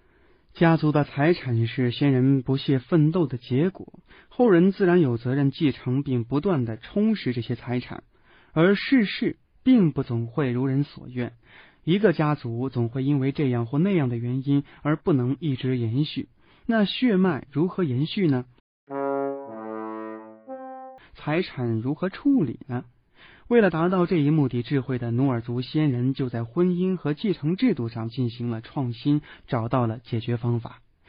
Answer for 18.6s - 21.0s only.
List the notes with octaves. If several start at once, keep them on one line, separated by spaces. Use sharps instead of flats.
C#3
A2
C4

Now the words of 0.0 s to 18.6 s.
家族的财产是先人不懈奋斗的结果，后人自然有责任继承并不断的充实这些财产。而世事并不总会如人所愿，一个家族总会因为这样或那样的原因而不能一直延续。那血脉如何延续呢？